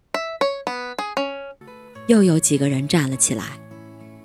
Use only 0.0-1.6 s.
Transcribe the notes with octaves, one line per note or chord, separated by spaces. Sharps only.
E5
C#5
B3
G#4
C#4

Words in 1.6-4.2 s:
又有几个人站了起来。